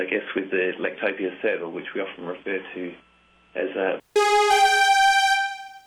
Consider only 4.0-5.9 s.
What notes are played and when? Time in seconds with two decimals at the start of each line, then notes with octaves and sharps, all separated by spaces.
4.16 G#4
4.50 G5